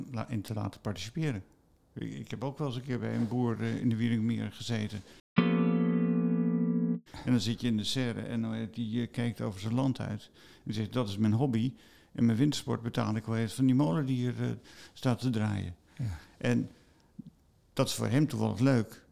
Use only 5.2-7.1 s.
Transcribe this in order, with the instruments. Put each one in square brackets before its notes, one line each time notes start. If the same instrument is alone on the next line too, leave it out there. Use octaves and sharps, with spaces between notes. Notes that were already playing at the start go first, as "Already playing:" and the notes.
[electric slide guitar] F3 A#3 B3 C#4 G4 A4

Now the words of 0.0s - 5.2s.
in te laten participeren. Ik heb ook wel eens een keer bij een boer eh, in de Wieringmeer gezeten.